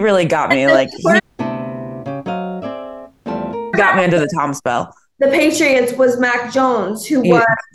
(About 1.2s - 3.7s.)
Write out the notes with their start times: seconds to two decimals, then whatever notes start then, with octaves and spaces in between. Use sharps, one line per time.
1.39 D2 C3 B3 D4 E4 A5
2.06 C#3 G4
2.26 F#3 C5 D#5 F5
2.62 C4 G#4 D5 E5
3.26 E2 F3 G3 A3 C4 A5
3.53 A#4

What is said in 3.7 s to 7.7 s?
got me into the Tom spell. The Patriots was Mac Jones, who was